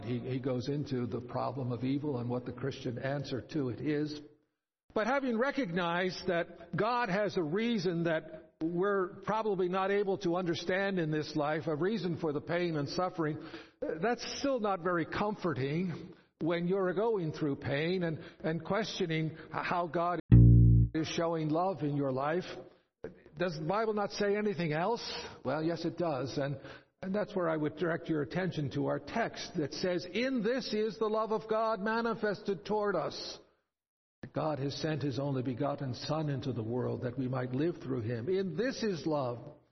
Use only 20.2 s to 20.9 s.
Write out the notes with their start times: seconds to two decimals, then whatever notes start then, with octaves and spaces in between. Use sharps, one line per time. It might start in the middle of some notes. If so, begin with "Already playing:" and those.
20.32 A#1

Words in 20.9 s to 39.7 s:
is showing love in your life. Does the Bible not say anything else? Well, yes, it does. And, and that's where I would direct your attention to our text that says, In this is the love of God manifested toward us God has sent his only begotten Son into the world that we might live through him. In this is love.